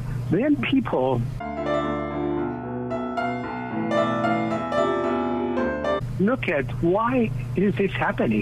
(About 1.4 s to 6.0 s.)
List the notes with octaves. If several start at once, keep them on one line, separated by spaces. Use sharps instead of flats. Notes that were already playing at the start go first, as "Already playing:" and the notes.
Already playing: D2 F5
D3 F3 E5
D5
E5
D2
D3 F3
B1
B2
B1 E5
B2 F5
B1
A2 E3
D5
B1 E5
A2 E3 F5
E2 E5
D5
C3 F3 E5
E2 E5
C3 F3
D2 C5
C3 D5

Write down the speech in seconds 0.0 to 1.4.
then people